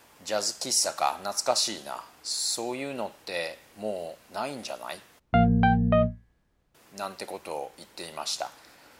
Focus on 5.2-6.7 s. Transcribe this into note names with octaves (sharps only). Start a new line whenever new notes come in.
A1 A2 F3 A#3 F5
G5
D#5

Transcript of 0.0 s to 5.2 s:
ジャズ喫茶か。懐かしいな。そういうのってもうないんじゃない？